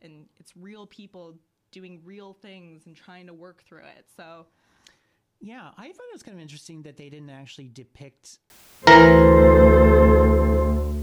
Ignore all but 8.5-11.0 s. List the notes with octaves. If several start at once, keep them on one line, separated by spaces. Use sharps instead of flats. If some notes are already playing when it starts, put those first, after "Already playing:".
D2 E3 A4 A#4 C5 A#5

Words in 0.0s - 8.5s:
and it's real people doing real things and trying to work through it. So, Yeah, I thought it was kind of interesting that they didn't actually depict.